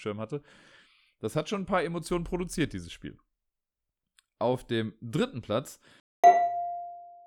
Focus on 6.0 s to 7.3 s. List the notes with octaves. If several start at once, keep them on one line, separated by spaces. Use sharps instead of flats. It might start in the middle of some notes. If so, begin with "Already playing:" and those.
F5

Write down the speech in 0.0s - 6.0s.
Schirm hatte. Das hat schon ein paar Emotionen produziert, dieses Spiel. Auf dem dritten Platz